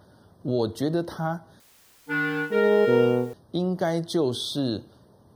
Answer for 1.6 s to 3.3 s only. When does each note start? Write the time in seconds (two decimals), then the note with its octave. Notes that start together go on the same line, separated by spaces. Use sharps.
2.09 D#3 D4
2.52 G#3 A#4
2.87 B2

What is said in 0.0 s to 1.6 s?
我觉得他